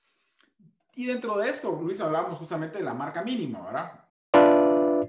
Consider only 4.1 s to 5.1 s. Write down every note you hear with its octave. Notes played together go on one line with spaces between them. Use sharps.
D4 F4 B4 D5 E5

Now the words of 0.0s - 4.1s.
Y dentro de esto, Luis, hablamos justamente de la marca mínima, ¿verdad?